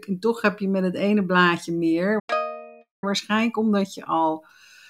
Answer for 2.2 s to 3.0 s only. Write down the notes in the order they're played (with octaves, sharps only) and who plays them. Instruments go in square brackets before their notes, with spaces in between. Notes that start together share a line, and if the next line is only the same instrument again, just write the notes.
[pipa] A#3 D#5